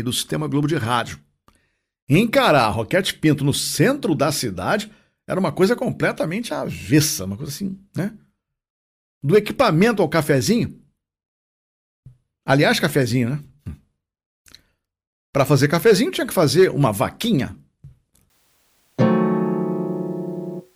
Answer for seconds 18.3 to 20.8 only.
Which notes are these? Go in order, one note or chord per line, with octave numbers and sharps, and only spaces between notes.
D#3 F3 F#3 A3 C#4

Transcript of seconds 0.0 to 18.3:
do Sistema Globo de Rádio. Encarar Roquete Pinto no centro da cidade era uma coisa completamente avessa, uma coisa assim, né? do equipamento ao cafezinho. Aliás, cafezinho, né? Para fazer cafezinho tinha que fazer uma vaquinha.